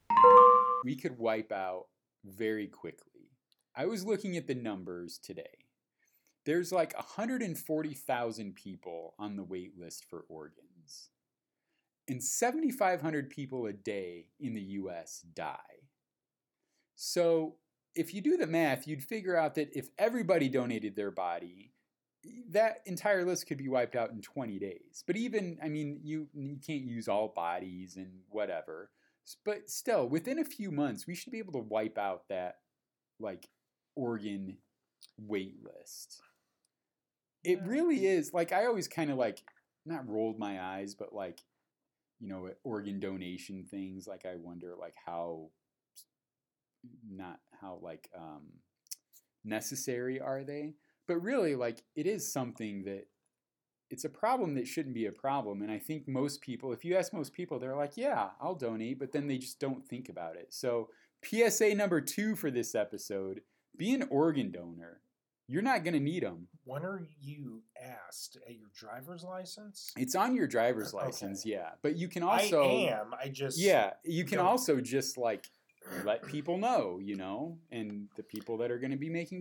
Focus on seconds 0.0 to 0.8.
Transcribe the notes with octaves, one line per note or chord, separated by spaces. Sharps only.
A#5
C6
B4
C6
D6